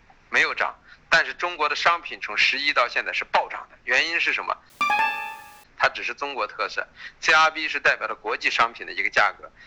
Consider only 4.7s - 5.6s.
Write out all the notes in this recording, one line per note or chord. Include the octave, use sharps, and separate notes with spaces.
D6
G#5
A5